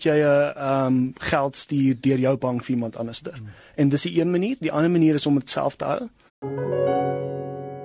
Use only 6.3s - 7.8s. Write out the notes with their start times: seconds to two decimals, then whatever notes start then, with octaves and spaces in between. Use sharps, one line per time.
6.42 C#3 G#4
6.57 B4
6.65 F#3
6.72 C#5
6.87 C#3 F#5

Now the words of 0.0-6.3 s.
jy 'n uh, ehm um, geld stuur deur jou bank vir iemand anderster. Hmm. En dis die een manier. Die ander manier is om dit self te hou